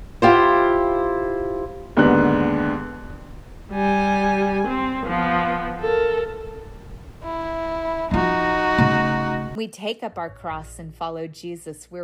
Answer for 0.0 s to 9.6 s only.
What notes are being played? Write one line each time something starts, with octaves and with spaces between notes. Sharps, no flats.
E4 F4 G4 C5
D#2 G#2 D3 B3 F#6
G3 G#5
C4
F3 B3
A4 A#4
E4
F3 D#4 F4 F#4
C#3 A3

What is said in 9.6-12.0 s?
we take up our cross and follow Jesus, we're